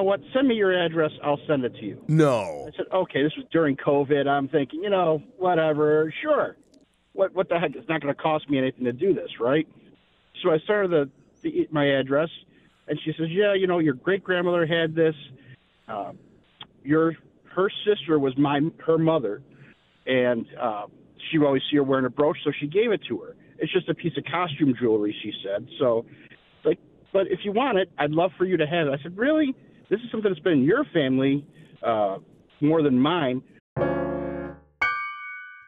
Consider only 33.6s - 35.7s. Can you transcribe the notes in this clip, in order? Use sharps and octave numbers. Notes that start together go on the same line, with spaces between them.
D2 F3 C#4
D6 F#6 G6 C#7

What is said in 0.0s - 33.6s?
what? Send me your address. I'll send it to you." No. I said, okay, this was during COVID. I'm thinking, you know, whatever, sure. What what the heck? It's not going to cost me anything to do this, right? So I started the, the my address, and she says, yeah, you know, your great grandmother had this. Uh, your her sister was my her mother, and uh, she would always see her wearing a brooch, so she gave it to her. It's just a piece of costume jewelry, she said. So, like, but if you want it, I'd love for you to have it. I said, really? This is something that's been in your family uh, more than mine.